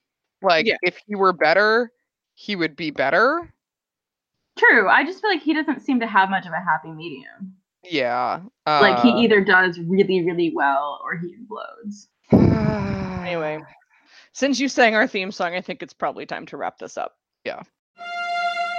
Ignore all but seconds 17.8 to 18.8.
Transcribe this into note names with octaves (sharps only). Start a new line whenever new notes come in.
F5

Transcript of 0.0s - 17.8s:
Like Yeah. if he were better, he would be better. True. I just feel like he doesn't seem to have much of a happy medium. Yeah. like he uh, either does really, really well or he implodes. Anyway, since you sang our theme song, I think it's probably time to wrap this up. Yeah.